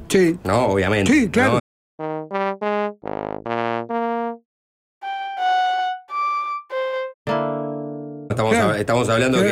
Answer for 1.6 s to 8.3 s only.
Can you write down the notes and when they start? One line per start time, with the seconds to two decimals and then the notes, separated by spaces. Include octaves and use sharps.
1.99 D#3
2.31 G3
2.61 G#3
3.03 G#1
3.45 A#2
3.90 A#3
5.03 G5
5.39 F#5
6.11 D6
6.71 C5
7.27 D3 A#3 E4